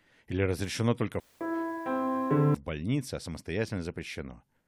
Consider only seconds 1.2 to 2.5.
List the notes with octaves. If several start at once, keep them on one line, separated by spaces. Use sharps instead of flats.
E4
C4
D3